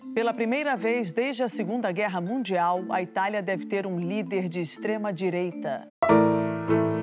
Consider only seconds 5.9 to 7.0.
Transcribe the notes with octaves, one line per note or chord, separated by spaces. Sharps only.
E5
A2 E3 A3 A#4 D5
A2 E3 A3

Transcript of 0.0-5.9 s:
Pela primeira vez desde a Segunda Guerra Mundial, a Itália deve ter um líder de extrema-direita.